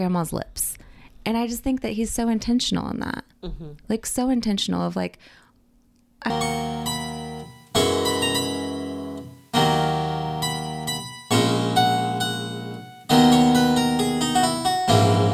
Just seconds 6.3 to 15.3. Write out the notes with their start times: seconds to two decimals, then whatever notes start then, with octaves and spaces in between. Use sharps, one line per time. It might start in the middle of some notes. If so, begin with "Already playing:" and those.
Already playing: D#2 D#3 F#3 A#3
6.41 C#6
6.86 B5
7.75 F#2 E3 G#3 C#4 C#6
8.05 B5
8.22 A#5
8.35 B5
9.54 D#2 D#3 F#3 A#3
10.42 B5
10.87 B5
11.31 A#1 A#2 G#3 C#4 C#6
11.76 F#5
12.20 F#5
13.09 D#2 D#3 F#3 B3 D#5
13.32 C#5
13.55 B4
13.76 A#4
13.99 G#4
14.21 D#4
14.35 F#4
14.43 E4
14.65 F#4
14.88 A#1 G#2 E3 A#3 C#4